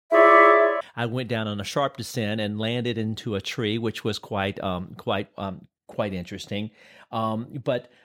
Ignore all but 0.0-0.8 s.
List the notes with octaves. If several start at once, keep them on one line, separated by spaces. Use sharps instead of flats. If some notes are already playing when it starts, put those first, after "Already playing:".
E4 F4 G#4 C#5 D5 E5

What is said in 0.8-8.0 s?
I went down on a sharp descent and landed into a tree, which was quite, um, quite, um, quite interesting. Um, but